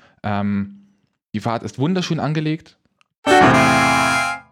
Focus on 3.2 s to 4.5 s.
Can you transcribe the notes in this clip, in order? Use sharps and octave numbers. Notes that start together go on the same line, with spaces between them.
D4 F#4 A4 G5
E2 A2 C3 A#3 B3
C4 F5 G#5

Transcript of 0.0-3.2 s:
Ähm, die Fahrt ist wunderschön angelegt.